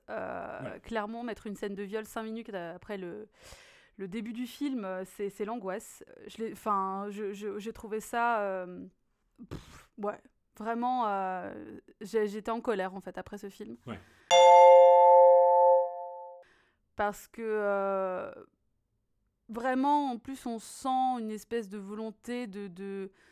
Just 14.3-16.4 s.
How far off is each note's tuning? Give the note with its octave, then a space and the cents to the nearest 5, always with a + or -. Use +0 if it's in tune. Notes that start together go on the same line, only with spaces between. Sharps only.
C5 +20 F5 +0 A5 -5